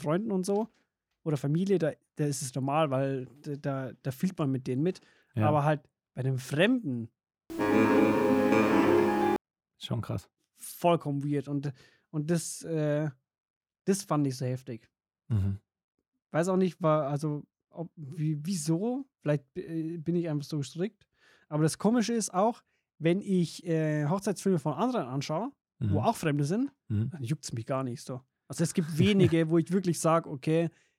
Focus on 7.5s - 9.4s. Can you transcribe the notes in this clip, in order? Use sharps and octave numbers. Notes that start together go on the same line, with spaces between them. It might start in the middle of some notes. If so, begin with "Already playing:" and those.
Already playing: E4 F#4
G#2 C#4
A2 C4
G#2 D4
A2
C4
G#2 B3
C4
C#4
A2 D4
G#2 E4
G2
G#2 F4
G#4
G4